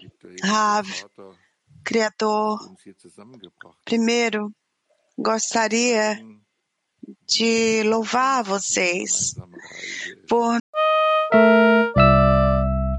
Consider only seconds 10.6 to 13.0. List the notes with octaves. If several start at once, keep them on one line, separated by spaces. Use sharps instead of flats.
D#5
A3 A#4 E5
C2 D5 E5 E6